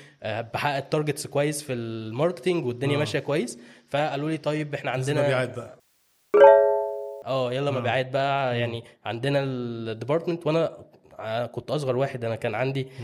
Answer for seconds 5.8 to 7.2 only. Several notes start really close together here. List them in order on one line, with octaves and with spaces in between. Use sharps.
G#4 B4 C#5 A5 E5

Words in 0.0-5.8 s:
آه، بحقق ال targets كويس في ال marketing والدنيا آه. ماشية كويس فقالوا لي طيب إحنا عندنا مبيعات بقى.